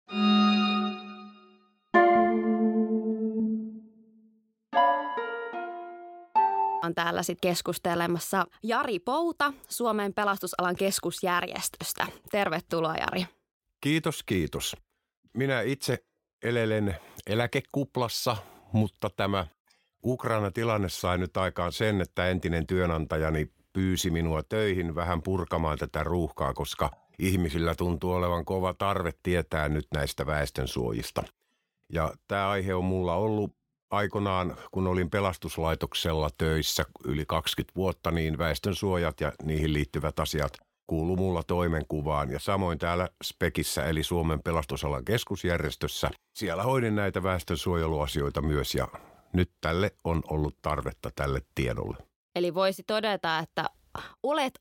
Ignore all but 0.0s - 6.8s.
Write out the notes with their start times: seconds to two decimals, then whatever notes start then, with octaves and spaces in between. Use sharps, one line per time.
0.12 G#3 F#4 D#6 F6
1.94 F4 D5 F5 C6
2.15 A3
4.73 D4 C#5 F5 B5
5.17 A#4
5.53 F4
6.35 G4 A5